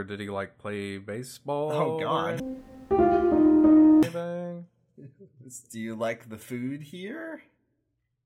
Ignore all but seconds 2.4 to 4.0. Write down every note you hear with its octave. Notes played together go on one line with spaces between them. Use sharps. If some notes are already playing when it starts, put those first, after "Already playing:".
Already playing: C4
G4
F4
D#4
D#4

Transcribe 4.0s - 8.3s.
anything? Do you like the food here?